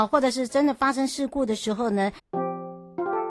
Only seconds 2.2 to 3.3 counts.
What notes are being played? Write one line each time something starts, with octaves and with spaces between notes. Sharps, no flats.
F3 C4 G4
F4
G4
A4